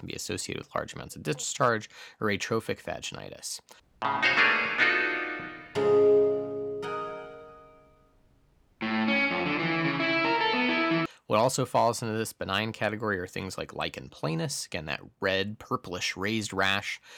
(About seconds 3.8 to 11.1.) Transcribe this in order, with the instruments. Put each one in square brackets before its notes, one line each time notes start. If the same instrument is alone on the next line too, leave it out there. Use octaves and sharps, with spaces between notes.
[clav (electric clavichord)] A2 C#3
D#4 F#4 C5 C#5 F5
A3 A#3 D4 G#4 A#4 B4
B3 D4 D#4 F4 F#4 A4
[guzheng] A2 C#3 F3 G#3 D#4
A#4 D#5 F#5 G#5
[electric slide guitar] A2
C#4
F2
D3
E3
C#3
E4
A#4
A4
B3
E4
E3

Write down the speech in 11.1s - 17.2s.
What also falls into this benign category are things like lichen planus, again, that red, purplish, raised rash